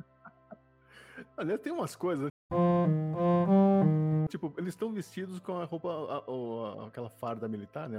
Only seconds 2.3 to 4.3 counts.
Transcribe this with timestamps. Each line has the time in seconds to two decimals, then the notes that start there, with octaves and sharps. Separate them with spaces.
2.53 F3
2.84 D#3
3.17 F3
3.49 G3
3.81 D#3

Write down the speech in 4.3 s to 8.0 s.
tipo, eles estão vestidos com a roupa, a, a, aquela farda militar, né?